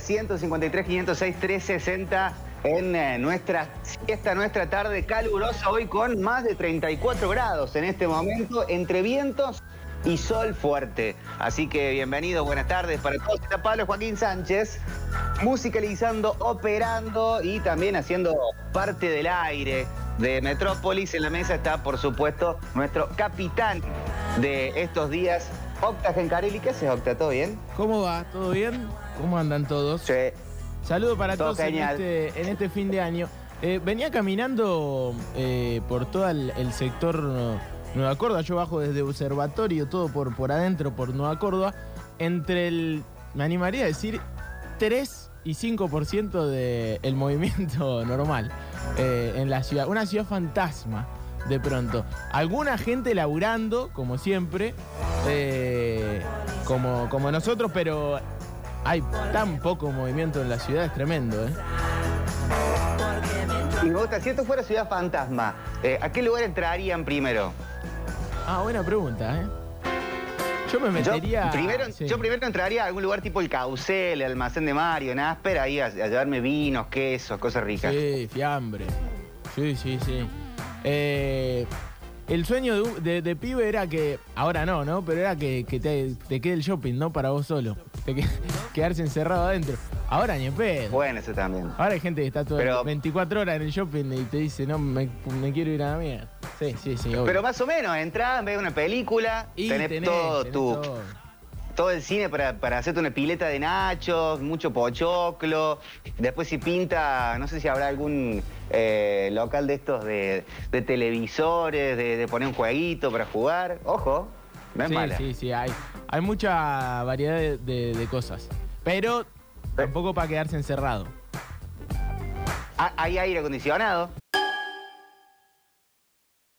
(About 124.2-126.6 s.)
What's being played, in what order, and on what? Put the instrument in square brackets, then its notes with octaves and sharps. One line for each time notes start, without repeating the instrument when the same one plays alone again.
[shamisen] G4 G5 G#5 [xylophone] G#6 G7